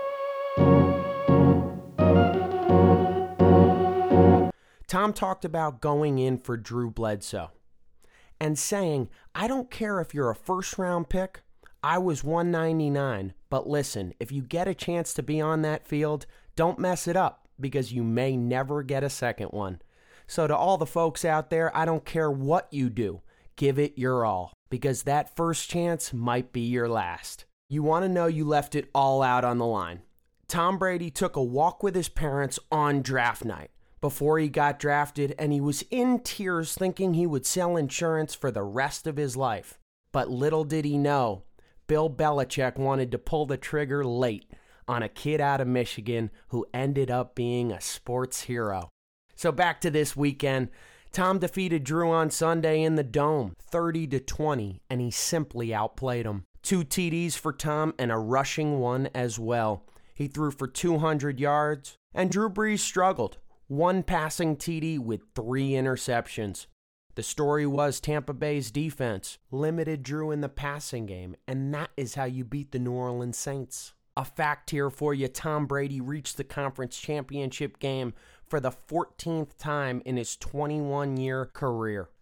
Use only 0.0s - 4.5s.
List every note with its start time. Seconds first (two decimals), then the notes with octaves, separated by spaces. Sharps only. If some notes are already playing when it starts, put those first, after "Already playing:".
Already playing: C#5
0.57 F2 C#3 F#3 A#3 C#4
1.28 F2 C#3 F#3 A#3 C#4
1.98 F#2 F3 A#3 C#4 D#5
2.16 F5
2.34 F#4
2.51 F#4
2.63 F4
2.69 F#2 F3 A#3 C#4 F#4
3.39 F#2 F3 A#3 C#4 F#4
4.10 F#2 F3 A#3 C#4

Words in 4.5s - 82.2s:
Tom talked about going in for Drew Bledsoe and saying, I don't care if you're a first round pick, I was 199, but listen, if you get a chance to be on that field, don't mess it up because you may never get a second one. So, to all the folks out there, I don't care what you do, give it your all because that first chance might be your last. You want to know you left it all out on the line. Tom Brady took a walk with his parents on draft night before he got drafted, and he was in tears thinking he would sell insurance for the rest of his life. But little did he know, Bill Belichick wanted to pull the trigger late on a kid out of Michigan who ended up being a sports hero. So back to this weekend. Tom defeated Drew on Sunday in the Dome, 30 to 20, and he simply outplayed him. Two TDs for Tom and a rushing one as well. He threw for 200 yards, and Drew Brees struggled. One passing TD with three interceptions. The story was Tampa Bay's defense limited Drew in the passing game, and that is how you beat the New Orleans Saints. A fact here for you Tom Brady reached the conference championship game for the 14th time in his 21 year career.